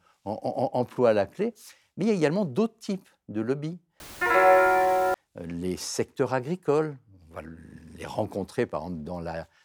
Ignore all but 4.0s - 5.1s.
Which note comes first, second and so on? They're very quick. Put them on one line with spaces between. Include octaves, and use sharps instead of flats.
F4 A#4 E4 F#3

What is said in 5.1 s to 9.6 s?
Les secteurs agricoles, on va les rencontrer par exemple dans la